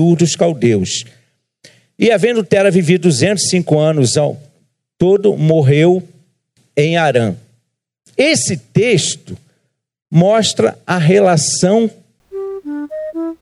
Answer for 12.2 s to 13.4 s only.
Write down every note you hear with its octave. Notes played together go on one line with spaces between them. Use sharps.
G4
D4
D#5
E4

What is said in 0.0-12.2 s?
Ur dos Caldeus. E havendo Tera vivido 205 anos ao todo, morreu em Arã. Esse texto mostra a relação